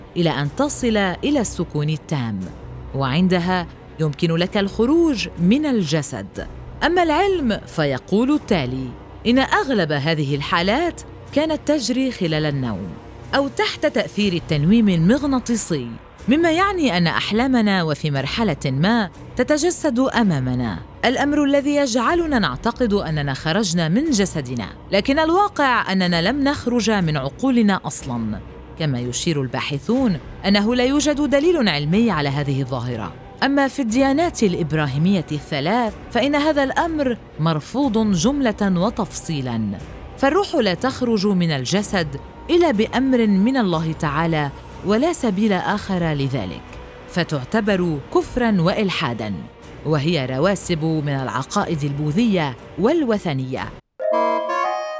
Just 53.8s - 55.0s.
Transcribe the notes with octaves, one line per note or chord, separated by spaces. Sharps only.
C5 D#5 E5
A#3 E4 C6
F4 C#5 C#6
D#5 F#5 G#5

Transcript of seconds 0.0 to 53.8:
إلى أن تصل إلى السكون التام وعندها يمكن لك الخروج من الجسد. أما العلم فيقول التالي إن أغلب هذه الحالات كانت تجري خلال النوم أو تحت تأثير التنويم المغناطيسي مما يعني أن أحلامنا وفي مرحلة ما تتجسد أمامنا. الأمر الذي يجعلنا نعتقد أننا خرجنا من جسدنا لكن الواقع أننا لم نخرج من عقولنا أصلا. كما يشير الباحثون أنه لا يوجد دليل علمي على هذه الظاهرة. أما في الديانات الإبراهيمية الثلاث فإن هذا الأمر مرفوض جملة وتفصيلا. فالروح لا تخرج من الجسد إلا بأمر من الله تعالى ولا سبيل آخر لذلك. فتعتبر كفرا والحادا. وهي رواسب من العقائد البوذية والوثنية.